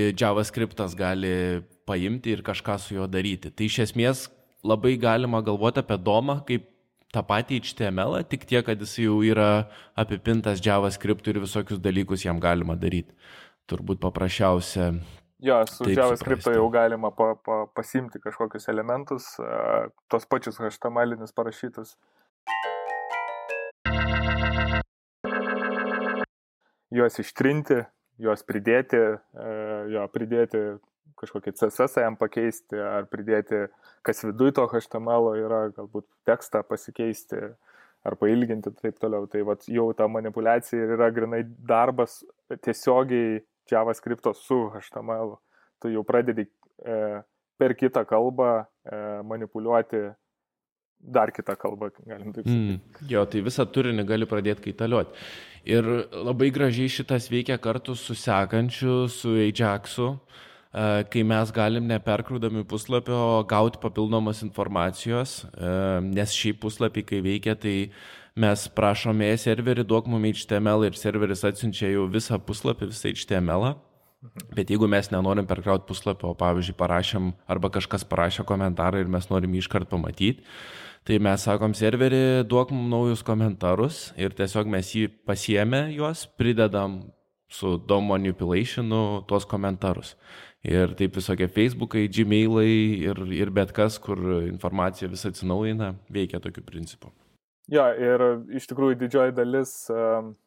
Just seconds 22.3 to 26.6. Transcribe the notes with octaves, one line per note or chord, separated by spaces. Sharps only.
G5 A5 C6 A#6 B6 F7
A4 B4 D5 F5 G6 F#7
G5 G#5 A#6
F5 A#5 B5 F6 B6 D7
D5
A#4 C#5 G#6 D#7 E7
D2 A2 C5 E5 F5 A#5
G#3 B3 A4 C5 C#5